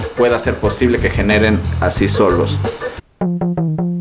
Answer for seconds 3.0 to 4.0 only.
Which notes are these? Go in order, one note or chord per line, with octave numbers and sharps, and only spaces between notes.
F#3
F3
F3
E3
D#3
F3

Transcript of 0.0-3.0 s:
pueda ser posible que generen así solos.